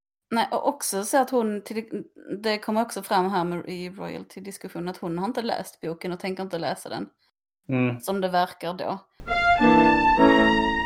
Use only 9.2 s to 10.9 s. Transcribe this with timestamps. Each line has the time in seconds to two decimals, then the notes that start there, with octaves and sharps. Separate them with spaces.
9.29 F5
9.59 E3 A#3 D4 A5
10.18 E3 A3 C#4 A#5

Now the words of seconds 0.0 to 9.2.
Nej, och också så att hon, till, det kommer också fram här med, i royalty-diskussionen, att hon har inte läst boken och tänker inte läsa den. Mm. Som det verkar då.